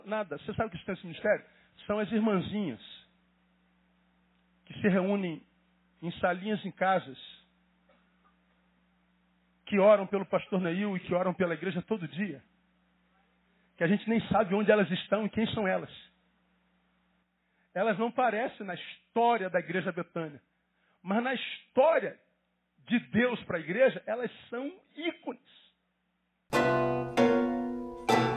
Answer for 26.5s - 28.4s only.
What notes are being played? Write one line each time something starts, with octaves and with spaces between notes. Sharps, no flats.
C2 B3 F4 B4 E5 C6
B3 F4 A#4 C#5 F5
B2 E3 F3 B3 A4 G5